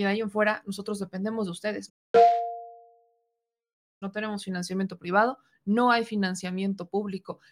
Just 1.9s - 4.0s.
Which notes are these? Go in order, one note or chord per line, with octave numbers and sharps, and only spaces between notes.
A#4 F5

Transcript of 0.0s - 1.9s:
Y de ahí en fuera, nosotros dependemos de ustedes.